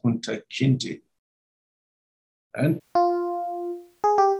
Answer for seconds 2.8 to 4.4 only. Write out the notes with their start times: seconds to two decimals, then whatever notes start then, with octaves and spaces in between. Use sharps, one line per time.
2.95 F4
4.04 G#4
4.18 G4